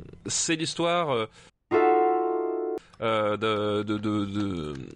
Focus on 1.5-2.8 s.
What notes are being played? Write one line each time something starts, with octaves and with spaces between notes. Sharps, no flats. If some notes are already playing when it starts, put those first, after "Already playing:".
D#4 F4 F#4 A4 E5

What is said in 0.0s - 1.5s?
c'est l'histoire euh,